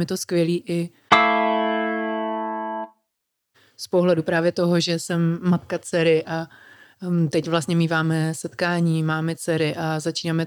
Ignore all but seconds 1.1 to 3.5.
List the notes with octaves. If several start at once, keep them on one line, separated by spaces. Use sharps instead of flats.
A3 E4 F5 D6 E6